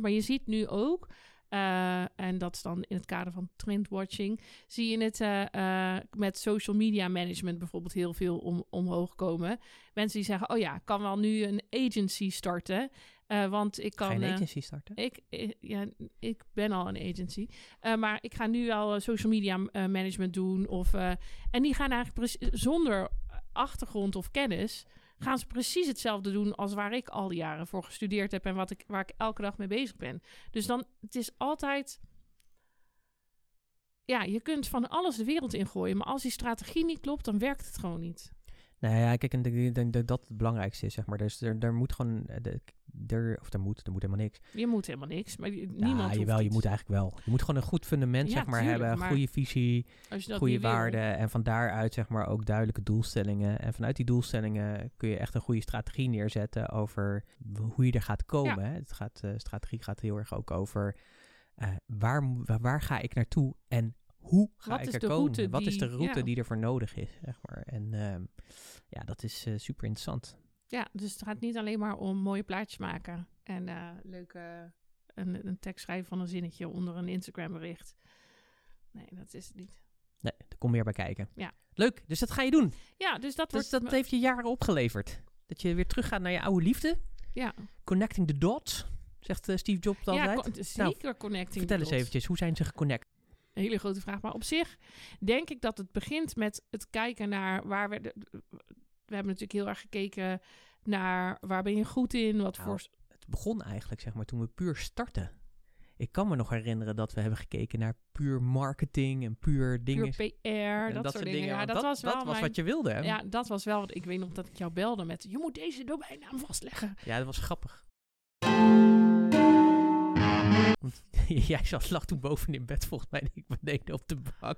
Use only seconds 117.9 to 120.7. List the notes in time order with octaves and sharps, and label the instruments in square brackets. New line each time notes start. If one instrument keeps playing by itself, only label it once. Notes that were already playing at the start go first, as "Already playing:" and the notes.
[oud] F3 A3 G4
F#3 D4 D#4
[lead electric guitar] E2 G#2
G#3 A3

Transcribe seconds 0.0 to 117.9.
Maar je ziet nu ook. Eh, en dat is dan in het kader van trendwatching. Zie je het eh, eh, met social media management bijvoorbeeld heel veel om, omhoog komen. Mensen die zeggen: Oh ja, ik kan wel nu een agency starten. want ik kan. Ga je een eh, agency starten? ik, eh, ja, ik ben al een agency. Maar ik ga nu al social media management doen. Of, en die gaan eigenlijk zonder achtergrond of kennis... gaan ze precies hetzelfde doen als waar ik al die jaren voor gestudeerd heb... en wat ik, waar ik elke dag mee bezig ben. Dus dan, het is altijd... Ja, je kunt van alles de wereld ingooien... maar als die strategie niet klopt, dan werkt het gewoon niet. Nou ja, kijk, en ik denk dat dat het belangrijkste is, zeg maar. Dus er, er moet gewoon, eh, er, of er moet, er moet helemaal niks. Je moet helemaal niks, maar Ja, niemand hoeft jawel, je moet eigenlijk wel. Je moet gewoon een goed fundament, Ja, zeg maar, tuurlijk, hebben. maar goede visie, goede wil- waarden. En van daaruit, zeg maar, ook duidelijke doelstellingen. En vanuit die doelstellingen kun je echt een goede strategie neerzetten over hoe je er gaat komen. Hè? Het gaat, eh, strategie gaat heel erg ook over eh, waar, waar ga ik naartoe en hoe ga Wat ik is er de komen? route Wat is die- de route ja. die ervoor nodig is, zeg maar. En ehm, ja, dat is eh, super interessant. Ja, dus het gaat niet alleen maar om mooie plaatjes maken en eh leuke een, een tekst schrijven van een zinnetje onder een Instagram bericht. Nee, dat is het niet. Nee, er komt meer bij kijken. Ja. Leuk, dus dat ga je doen. Ja, dus dat Dus wordt... dat heeft je jaren opgeleverd. Dat je weer teruggaat naar je oude liefde. ja, Connecting the dots, zegt eh, Steve Jobs altijd. ja zeker connecting. Vertel eens eventjes, hoe zijn ze geconnect? Een hele grote vraag. Maar op zich denk ik dat het begint met het kijken naar waar we... de- we hebben natuurlijk heel erg gekeken naar waar ben je goed in, wat Nou, voor... Het begon eigenlijk, zeg maar, toen we puur startten. Ik kan me nog herinneren dat we hebben gekeken naar puur marketing en puur dingen. Puur PR, en dat, soort dingen. Ja, dat, was wel dat was wat je wilde. Hè? Ja, dat was wel... wat Ik weet nog dat ik jou belde met... Je moet deze domeinnaam vastleggen. Ja, dat was grappig.